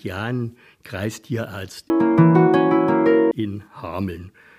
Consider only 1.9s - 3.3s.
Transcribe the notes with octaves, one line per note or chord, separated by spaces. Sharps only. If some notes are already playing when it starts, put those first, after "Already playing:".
Already playing: C#4 E4 A#4
A#3
E3
F#4
C#4
E4
A#3
A#4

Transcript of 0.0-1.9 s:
Jahren Kreistierarzt